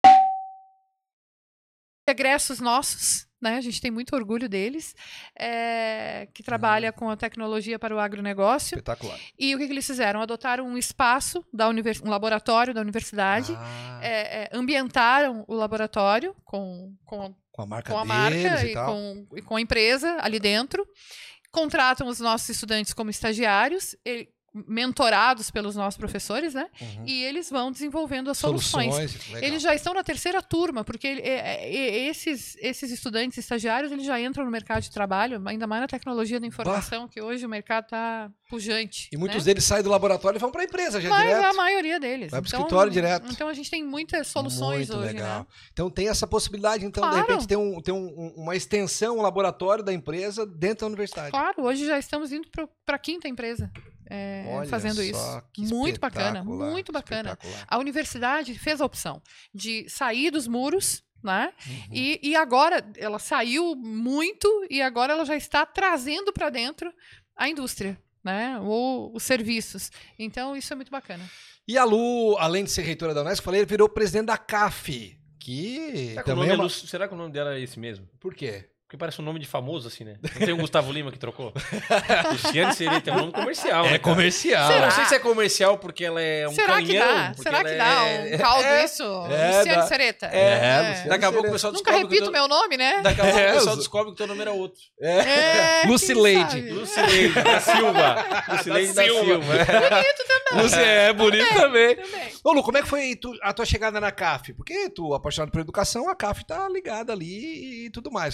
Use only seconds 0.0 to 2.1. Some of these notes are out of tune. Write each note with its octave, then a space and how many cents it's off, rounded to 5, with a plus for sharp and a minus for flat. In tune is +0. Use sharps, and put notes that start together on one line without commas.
G5 -40